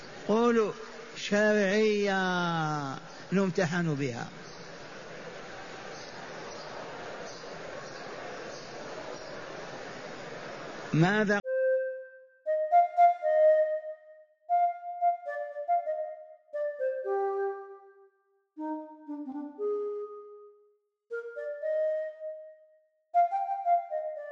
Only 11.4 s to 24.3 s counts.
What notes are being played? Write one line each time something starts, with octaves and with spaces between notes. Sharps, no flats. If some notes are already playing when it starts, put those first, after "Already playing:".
C5
D#5
F5
F5
D#5
F5
F5
D5
D5
F5
D#5
D5
C5
G4
D#4
D4
C4
D4
G#4
A#4
D5
D#5
F5
G5
G5
F5
D#5
D5